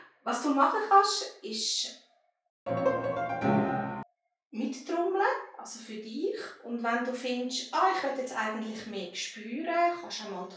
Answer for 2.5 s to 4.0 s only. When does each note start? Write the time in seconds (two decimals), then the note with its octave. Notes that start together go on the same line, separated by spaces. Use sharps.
2.66 A#2 F3 C4 C#5
2.77 C#5
2.86 C5
3.04 C#5
3.16 F5
3.29 G5
3.41 C#2 C3 F3 G#3 C#4 G5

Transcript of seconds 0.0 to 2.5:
Was du machen kannst, ist